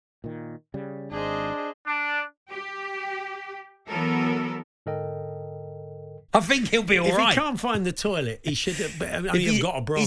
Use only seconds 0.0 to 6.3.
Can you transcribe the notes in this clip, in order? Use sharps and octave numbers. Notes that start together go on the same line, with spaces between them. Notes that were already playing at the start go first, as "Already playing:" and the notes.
A#2 D#3
C#3 G3
G#1 D4 G#4 C5 D#5
D4
G4
E3 F#3 B3 A4 A#4
G#2 D3 A4 A#4 D#5 G5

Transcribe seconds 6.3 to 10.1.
I think he'll be all if right. he can't find the toilet, he should. Have, I mean, If you've got a bronze.